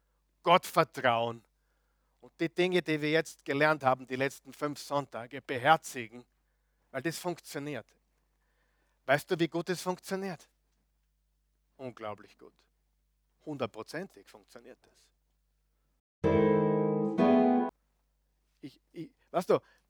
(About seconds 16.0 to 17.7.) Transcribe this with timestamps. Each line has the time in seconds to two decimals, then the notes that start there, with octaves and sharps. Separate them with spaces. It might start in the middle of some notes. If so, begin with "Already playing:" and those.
16.24 D#3 G#3 E4 A4 C5 D5
17.18 A3 B3 F4 G#4 D5 G5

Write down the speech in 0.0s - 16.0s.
Gott vertrauen und die Dinge, die wir jetzt gelernt haben, die letzten fünf Sonntage, beherzigen, weil das funktioniert. Weißt du, wie gut es funktioniert? Unglaublich gut. Hundertprozentig funktioniert das.